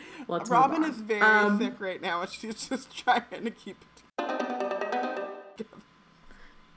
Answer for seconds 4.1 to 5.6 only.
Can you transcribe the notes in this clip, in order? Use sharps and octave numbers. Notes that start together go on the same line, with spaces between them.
D4 F4
C4 D#4
B3 D4
B3
G3
G3
G#3
B3
C4 D#4
G3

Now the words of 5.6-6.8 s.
together.